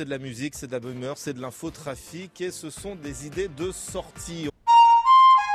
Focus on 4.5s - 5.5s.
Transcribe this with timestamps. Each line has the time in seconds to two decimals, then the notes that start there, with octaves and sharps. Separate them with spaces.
4.67 A#5
5.04 C6
5.36 G#5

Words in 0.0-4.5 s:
de la musique, c'est de la bonne c'est de l'infotrafic et ce sont des idées de sortie.